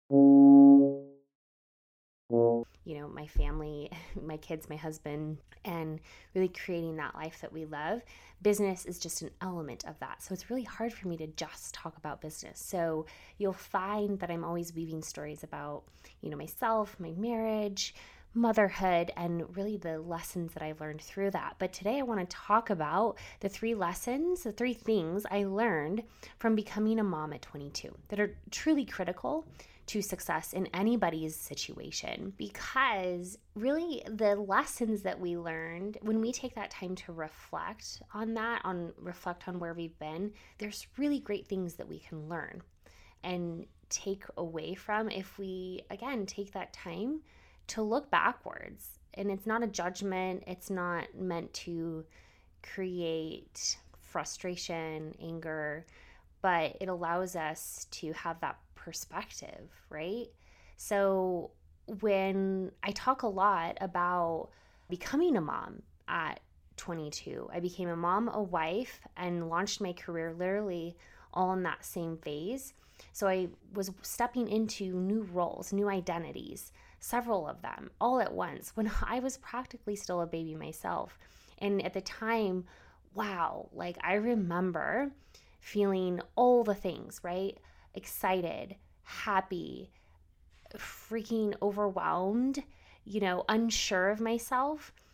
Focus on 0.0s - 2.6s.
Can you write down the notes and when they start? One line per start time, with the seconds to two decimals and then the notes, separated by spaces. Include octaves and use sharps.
0.12 C#3
2.31 A#2